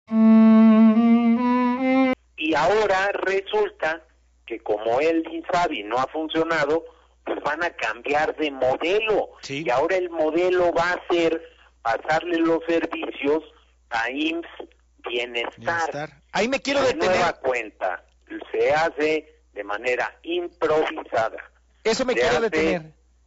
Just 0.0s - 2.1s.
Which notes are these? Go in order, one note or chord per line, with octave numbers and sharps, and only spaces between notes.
A3
A#3
B3
C4